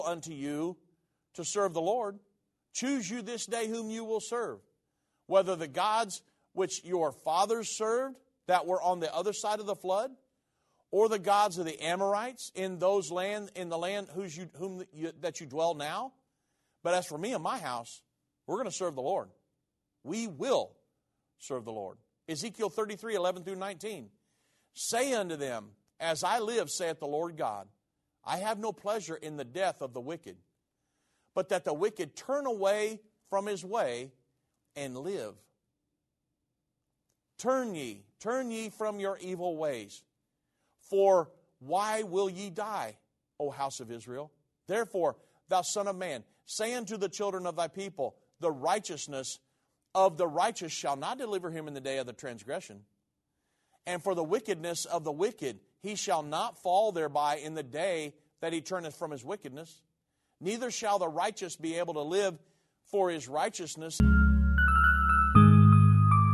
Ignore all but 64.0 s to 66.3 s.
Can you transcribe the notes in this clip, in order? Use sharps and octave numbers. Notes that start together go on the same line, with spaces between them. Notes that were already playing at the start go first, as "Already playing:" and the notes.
Already playing: C#2 C3 F3 G#3 F6
F#6
E6
F6
F#6
E6
G#2 D#3 G#3 D#6
D#6
D6